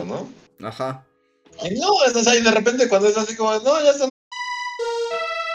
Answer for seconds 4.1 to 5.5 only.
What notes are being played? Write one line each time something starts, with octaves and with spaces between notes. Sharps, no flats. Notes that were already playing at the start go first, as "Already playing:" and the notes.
B5
A#4
E5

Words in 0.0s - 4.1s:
¿no? Ajá. Y no, es, o sea, y de repente cuando es así como, no, ya están